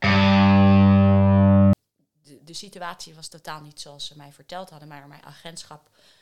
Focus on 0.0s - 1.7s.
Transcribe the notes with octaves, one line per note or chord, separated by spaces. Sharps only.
G2